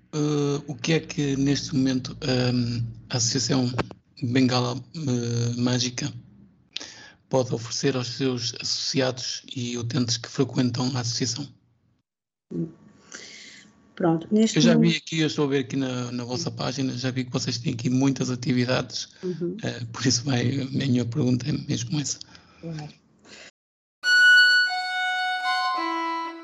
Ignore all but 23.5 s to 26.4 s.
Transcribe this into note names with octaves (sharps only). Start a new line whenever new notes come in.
F#6
F#5
F#5 C6
E4